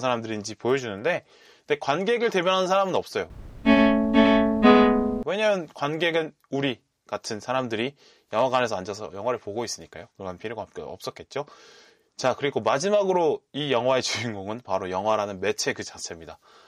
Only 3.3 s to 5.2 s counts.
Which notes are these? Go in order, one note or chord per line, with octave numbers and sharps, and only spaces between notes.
A3 C#4
A3 C#4
G#3 B3